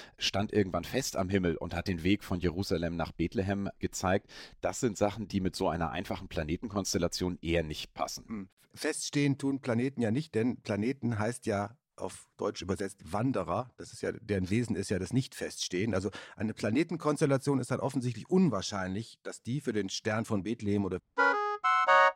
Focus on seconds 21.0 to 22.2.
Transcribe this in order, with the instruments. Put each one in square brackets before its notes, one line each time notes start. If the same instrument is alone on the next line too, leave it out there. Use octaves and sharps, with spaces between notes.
[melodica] C#4 A#4 B4 B5
G#4
F#5 C6 E6
C#5 D#5 F#5 A#5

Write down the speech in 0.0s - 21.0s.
stand irgendwann fest am Himmel und hat den Weg von Jerusalem nach Bethlehem gezeigt. Das sind Sachen, die mit so einer einfachen Planetenkonstellation eher nicht passen. Hm. Feststehen tun Planeten ja nicht, denn Planeten heißt ja auf Deutsch übersetzt Wanderer. Das ist ja, deren Wesen ist ja das Nicht-Feststehen. Also eine Planetenkonstellation ist dann offensichtlich unwahrscheinlich, dass die für den Stern von Bethlehem oder